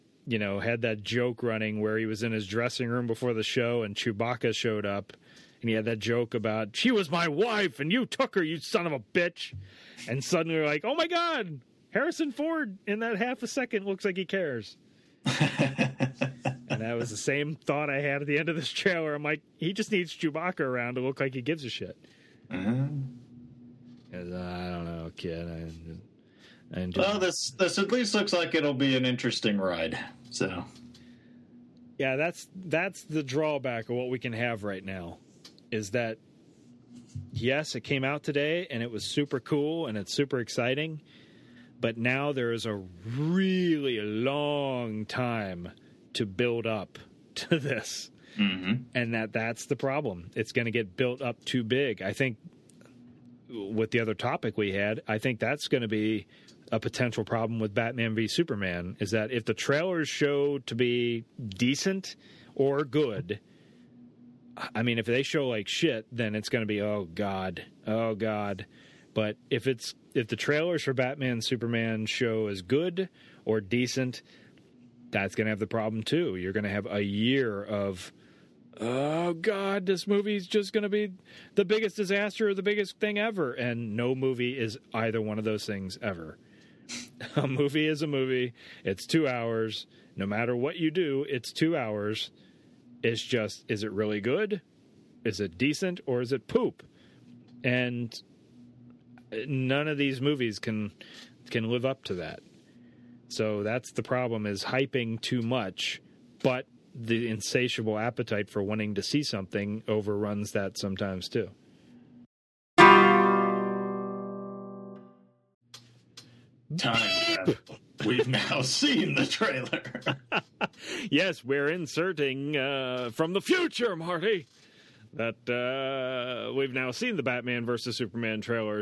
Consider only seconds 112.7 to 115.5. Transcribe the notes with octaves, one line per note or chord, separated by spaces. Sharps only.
B2 G3 F4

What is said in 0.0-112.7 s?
you know, had that joke running where he was in his dressing room before the show and Chewbacca showed up and he had that joke about she was my wife and you took her, you son of a bitch. And suddenly you're like, oh my god, Harrison Ford in that half a second looks like he cares. and that was the same thought I had at the end of this trailer. I'm like, he just needs Chewbacca around to look like he gives a shit. uh, I don't know, kid. I, I Well, this this at least looks like it'll be an interesting ride. So yeah, that's that's the drawback of what we can have right now, is that yes, it came out today and it was super cool and it's super exciting, but now there is a really long time to build up to this, mm-hmm. and that that's the problem. It's going to get built up too big. I think with the other topic we had, I think that's going to be a potential problem with Batman v Superman is that if the trailers show to be decent or good, I mean, if they show like shit, then it's going to be oh god, oh god. But if it's if the trailers for Batman Superman show as good or decent, that's going to have the problem too. You're going to have a year of oh god, this movie's just going to be the biggest disaster or the biggest thing ever, and no movie is either one of those things ever. a movie is a movie. It's two hours. No matter what you do, it's two hours. It's just, is it really good? Is it decent or is it poop? And none of these movies can can live up to that. So that's the problem is hyping too much, but the insatiable appetite for wanting to see something overruns that sometimes too.